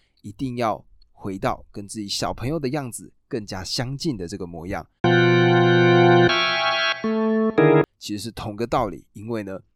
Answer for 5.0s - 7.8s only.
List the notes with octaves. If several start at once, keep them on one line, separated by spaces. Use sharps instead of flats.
B2 F3 F4 F#5 G5
E5 G5 G#5 C#6 F6
A3
D3 D#3 E4 G#4 A#4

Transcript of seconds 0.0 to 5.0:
一定要回到跟自己小朋友的样子更加相近的这个模样。